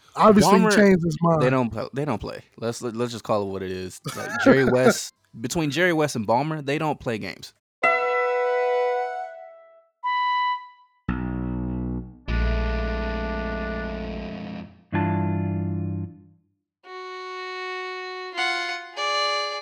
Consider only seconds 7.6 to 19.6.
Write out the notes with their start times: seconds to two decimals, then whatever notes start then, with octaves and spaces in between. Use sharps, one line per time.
7.83 B4 E5 F#5
10.04 B5
11.08 B1
12.28 A#1 F2 G#3 A3 D4
14.92 G2 E3 D4 F4 G#5 A5
16.86 F#4
18.34 F4 F#5
18.94 G#4 D5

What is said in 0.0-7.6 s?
Obviously, Ballmer, he changed his mind. They don't. Play, they don't play. Let's let, us let us just call it what it is. Like Jerry West between Jerry West and Ballmer, they don't play games.